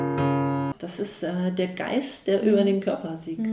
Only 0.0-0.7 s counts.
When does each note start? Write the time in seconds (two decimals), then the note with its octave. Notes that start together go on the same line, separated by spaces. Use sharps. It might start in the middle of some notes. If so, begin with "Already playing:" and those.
Already playing: C#3 F3 A#3
0.18 C#3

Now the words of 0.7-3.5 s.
Das ist äh, der Geist, der mhm. über den Körper siegt mhm.